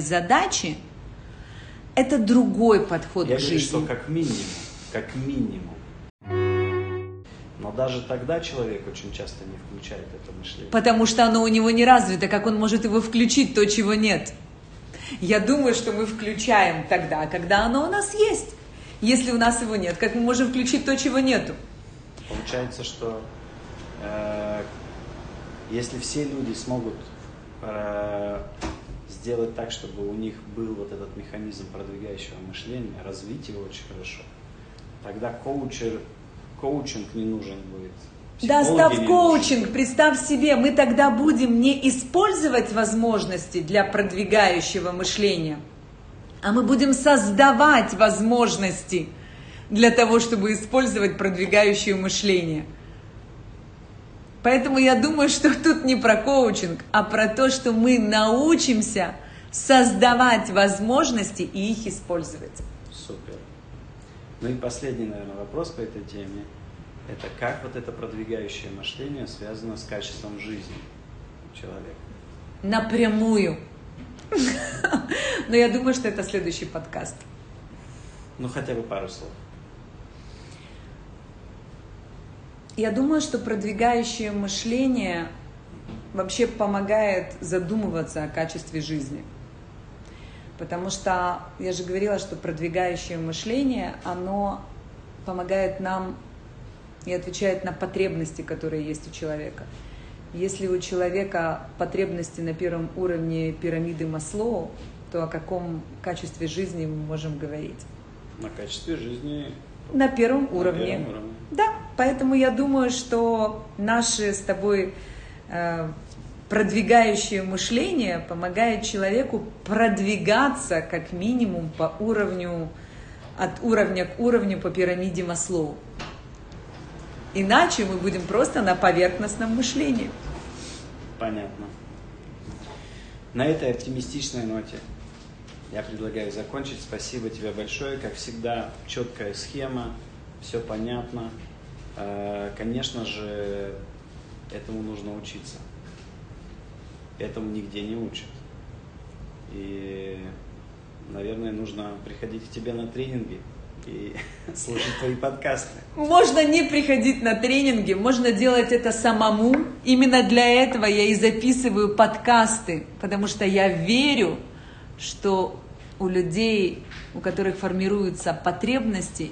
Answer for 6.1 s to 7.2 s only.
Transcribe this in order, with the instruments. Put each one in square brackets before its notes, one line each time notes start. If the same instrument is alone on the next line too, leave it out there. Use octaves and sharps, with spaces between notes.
[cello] G2 F#4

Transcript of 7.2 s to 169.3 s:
Но даже тогда человек очень часто не включает это мышление. Потому что оно у него не развито, как он может его включить, то, чего нет. Я думаю, что мы включаем тогда, когда оно у нас есть. Если у нас его нет, как мы можем включить то, чего нету? Получается, что э, если все люди смогут э, сделать так, чтобы у них был вот этот механизм продвигающего мышления, развить его очень хорошо. Тогда коучер, коучинг не нужен будет. Да, став коучинг, представь себе, мы тогда будем не использовать возможности для продвигающего мышления, а мы будем создавать возможности для того, чтобы использовать продвигающее мышление. Поэтому я думаю, что тут не про коучинг, а про то, что мы научимся создавать возможности и их использовать. Супер. Ну и последний, наверное, вопрос по этой теме. Это как вот это продвигающее мышление связано с качеством жизни человека? Напрямую. Но я думаю, что это следующий подкаст. Ну, хотя бы пару слов. Я думаю, что продвигающее мышление вообще помогает задумываться о качестве жизни. Потому что я же говорила, что продвигающее мышление, оно помогает нам и отвечает на потребности, которые есть у человека. Если у человека потребности на первом уровне пирамиды Маслоу, то о каком качестве жизни мы можем говорить? На качестве жизни на первом уровне. На первом уровне. Да, Поэтому я думаю, что наше с тобой э, продвигающее мышление помогает человеку продвигаться как минимум по уровню, от уровня к уровню по пирамиде Маслоу. Иначе мы будем просто на поверхностном мышлении. Понятно. На этой оптимистичной ноте я предлагаю закончить. Спасибо тебе большое. Как всегда, четкая схема, все понятно. Э, конечно же, этому нужно учиться. Этому нигде не учат. И, наверное, нужно приходить к тебе на тренинги и слушать твои подкасты. Можно не приходить на тренинги, можно делать это самому. Именно для этого я и записываю подкасты, потому что я верю, что у людей, у которых формируются потребности,